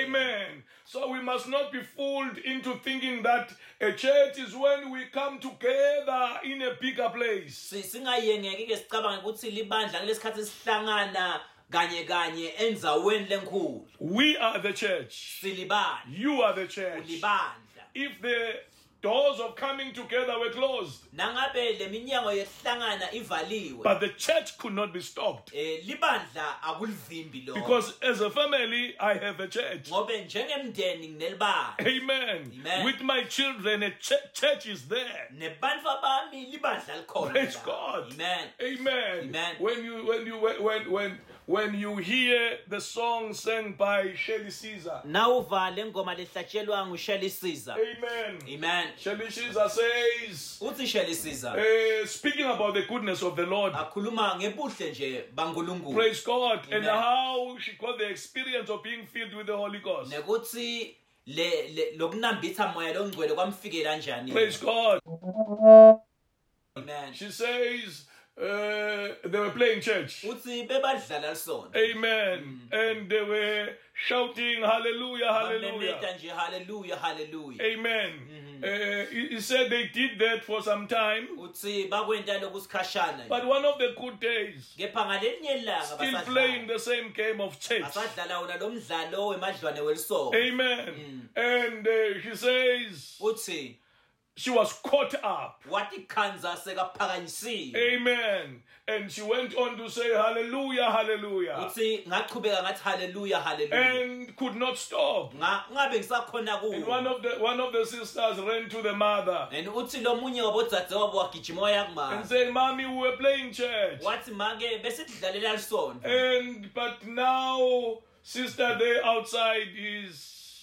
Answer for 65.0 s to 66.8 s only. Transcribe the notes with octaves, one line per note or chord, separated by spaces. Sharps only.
E3
F#3
A3
G#3
A3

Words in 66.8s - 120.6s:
amen She says uh, they were playing church. uthi bebadlala lisona Amen. And they were shouting, Hallelujah, Hallelujah. haleluya haleluya Amen. Uh, he, he said they did that for some time. uthi bakwenta lokhu sikhashana But one of the good days, kepha ngalelinye ilanga still playing the same game of church. basadlala wona lo mdlalo wemadlwane welisonto Amen. And uh, she says she was caught up. wathi khanza sekaphakanyisiwe Amen. And she went on to say, Hallelujah, Hallelujah. uthi ngachubeka ngathi haleluya haleluya And could not stop. And one of the one of the sisters ran to the mother and uthi lo munye wabodzadzewabo wagijima waya and kumama said, Mommy, we were playing church. wathi make besidlalela lisonto And but now sister there outside is